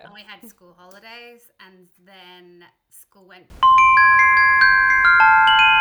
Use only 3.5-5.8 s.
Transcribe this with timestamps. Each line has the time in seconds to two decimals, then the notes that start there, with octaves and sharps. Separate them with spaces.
3.63 C6
3.78 D7
3.97 G#6
4.19 C7
4.37 G#6
4.61 G6
4.90 C7
5.05 F6
5.20 A5
5.47 F#7
5.59 D#7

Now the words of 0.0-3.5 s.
And we had school holidays, and then school went